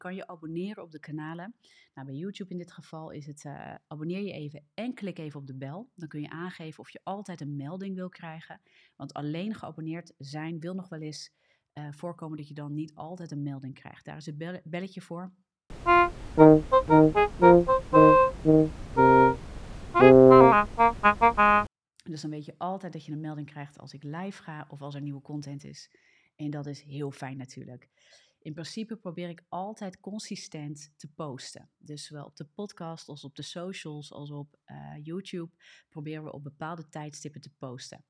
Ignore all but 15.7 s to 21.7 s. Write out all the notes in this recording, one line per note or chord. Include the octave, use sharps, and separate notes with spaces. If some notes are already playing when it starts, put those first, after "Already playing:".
F4
D#3 A#4
C5
D#3 A#4
G#4
F3 A#4
C5
D#3 C5
D#3
C3 A#4
F4
C3 G#4
C4
A#3
G#3
A#3
G#3
A#3
G#3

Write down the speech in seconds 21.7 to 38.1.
Dus dan weet je altijd dat je een melding krijgt als ik live ga of als er nieuwe content is. En dat is heel fijn natuurlijk. In principe probeer ik altijd consistent te posten. Dus zowel op de podcast als op de socials als op uh, YouTube proberen we op bepaalde tijdstippen te posten.